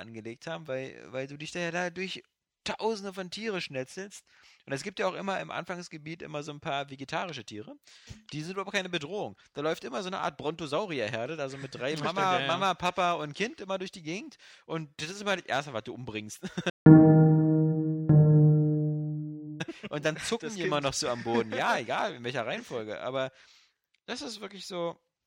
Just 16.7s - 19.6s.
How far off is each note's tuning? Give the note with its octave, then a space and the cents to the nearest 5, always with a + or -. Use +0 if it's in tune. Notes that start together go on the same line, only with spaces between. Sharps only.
D#3 +15
D#3 -45